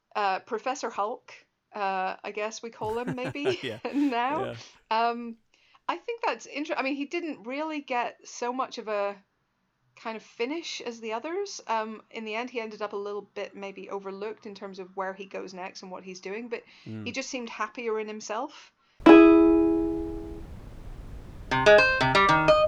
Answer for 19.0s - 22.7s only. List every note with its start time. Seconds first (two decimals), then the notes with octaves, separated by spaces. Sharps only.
19.06 E4 G#4
21.51 C3
21.66 G#3
21.78 C5
22.01 C3
22.15 G3
22.29 D#3
22.48 D#5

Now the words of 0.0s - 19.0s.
uh, Professor Hulk, uh, I guess we call him maybe Yeah. now. Yeah. Um, I think that's interesting. I mean, he didn't really get so much of a kind of finish as the others. Um, in the end, he ended up a little bit maybe overlooked in terms of where he goes next and what he's doing, but Mm. he just seemed happier in himself.